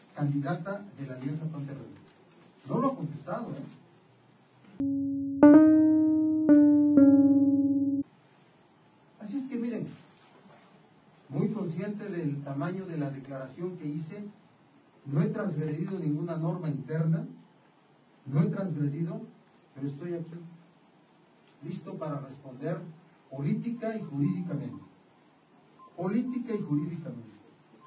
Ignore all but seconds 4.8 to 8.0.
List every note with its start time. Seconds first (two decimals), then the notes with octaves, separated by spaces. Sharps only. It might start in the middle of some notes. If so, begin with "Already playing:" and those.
Already playing: C#4
5.43 D4
5.54 D#4
6.49 D4
6.97 C#4